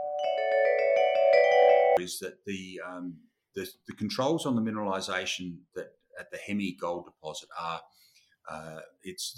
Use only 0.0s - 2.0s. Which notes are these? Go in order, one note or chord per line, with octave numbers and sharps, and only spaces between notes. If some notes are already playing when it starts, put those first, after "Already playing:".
Already playing: D5 F#5
F#5
C#5 E5
A4 C#5
A4 C#5
B4 D5
C#5 E5
D5 F#5
C#5 E5
B4 D5
G5
D5 F#5
C#5 E5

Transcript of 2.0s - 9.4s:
is that the, um, the, the controls on the mineralisation that at the Hemi gold deposit are uh, it's